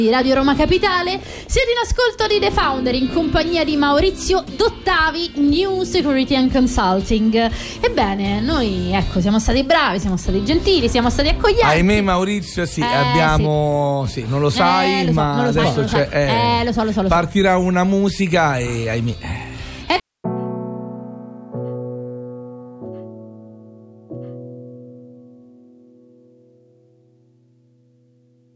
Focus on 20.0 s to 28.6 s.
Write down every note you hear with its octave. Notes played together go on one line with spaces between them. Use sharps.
B2 F#3 A3
B2 B3 A4 C#5
A2 A3 F#4 C#5
B2 B3 E4 C#5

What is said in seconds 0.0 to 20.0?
di Radio Roma Capitale. Siete in ascolto di The Founder in compagnia di Maurizio Dottavi, New Security and Consulting. Ebbene, noi ecco, siamo stati bravi, siamo stati gentili, siamo stati accoglienti. Ahimè Maurizio, sì, Eh, abbiamo... Sì. non lo sai, Eh, lo ma lo adesso lo sai. Eh, lo so, lo so, lo so. Partirà una musica e ahimè... È